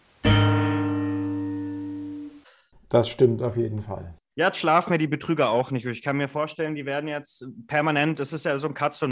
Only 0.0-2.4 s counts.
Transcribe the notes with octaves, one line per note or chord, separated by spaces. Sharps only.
G#2 D4 D#4 A#4 D#5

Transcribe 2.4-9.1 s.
Das stimmt auf jeden Fall. Ja, jetzt schlafen mir die Betrüger auch nicht. Ich kann mir vorstellen, die werden jetzt permanent, das ist ja so ein Katz- und